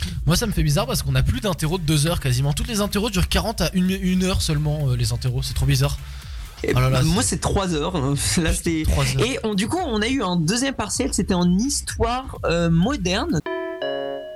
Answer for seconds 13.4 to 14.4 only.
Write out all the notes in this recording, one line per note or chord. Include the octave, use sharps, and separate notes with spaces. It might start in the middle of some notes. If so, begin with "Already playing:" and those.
E4 F#4
C#3 D#5